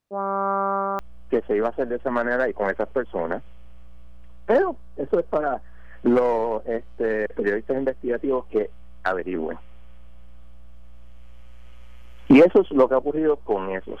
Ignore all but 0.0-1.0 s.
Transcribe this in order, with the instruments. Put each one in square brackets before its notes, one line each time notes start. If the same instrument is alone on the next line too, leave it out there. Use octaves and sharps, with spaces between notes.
[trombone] G3